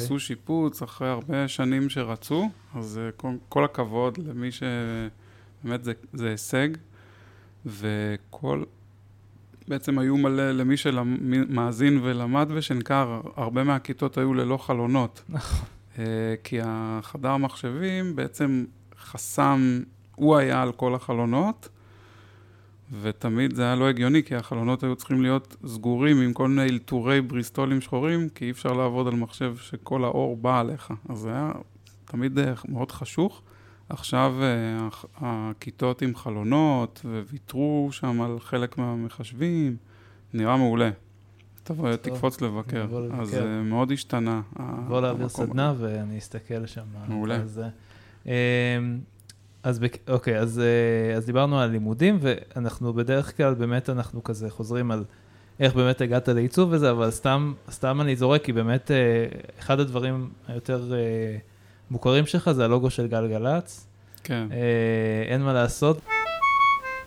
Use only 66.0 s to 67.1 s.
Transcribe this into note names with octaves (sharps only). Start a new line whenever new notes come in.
A4
E5
C#6
C#6
C5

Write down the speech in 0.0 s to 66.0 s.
עשו שיפוץ אחרי הרבה שנים שרצו, אז uh, כל, כל הכבוד למי ש... באמת זה, זה הישג, וכל... בעצם היו מלא, למי שמאזין ולמד בשנקר, הרבה מהכיתות היו ללא חלונות. נכון. Uh, כי החדר מחשבים בעצם חסם, הוא היה על כל החלונות, ותמיד זה היה לא הגיוני, כי החלונות היו צריכים להיות סגורים עם כל מיני אלתורי בריסטולים שחורים, כי אי אפשר לעבוד על מחשב שכל האור בא עליך. אז זה היה תמיד אה, מאוד חשוך. עכשיו אה, הכיתות עם חלונות, וויתרו שם על חלק מהמחשבים, נראה מעולה. תבוא, תקפוץ לבקר. אז אה, מאוד השתנה. בוא להעביר סדנה ואני אסתכל שם. מעולה. אמ, אז אוקיי, אז, אה, אז דיברנו על לימודים, ואנחנו בדרך כלל באמת אנחנו כזה חוזרים על איך באמת הגעת לעיצוב וזה, אבל סתם, סתם אני זורק, כי באמת אה, אחד הדברים היותר אה, מוכרים שלך זה הלוגו של גלגלצ. כן. אין מה לעשות.